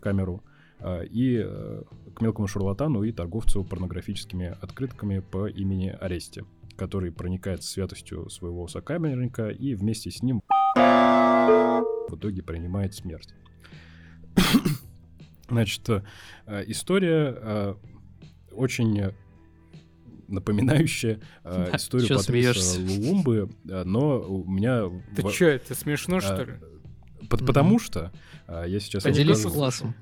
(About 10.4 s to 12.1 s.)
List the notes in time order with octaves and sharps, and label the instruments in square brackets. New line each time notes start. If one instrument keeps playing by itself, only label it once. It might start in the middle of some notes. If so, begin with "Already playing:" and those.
[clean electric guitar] G5 [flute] D#6
[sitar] A#2 [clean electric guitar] B3 C#5 F5 [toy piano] C5 [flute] E5
[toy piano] A4